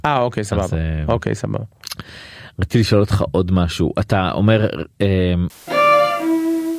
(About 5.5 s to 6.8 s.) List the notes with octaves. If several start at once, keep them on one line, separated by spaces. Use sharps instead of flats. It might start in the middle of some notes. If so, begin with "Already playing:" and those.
D5 F5
E4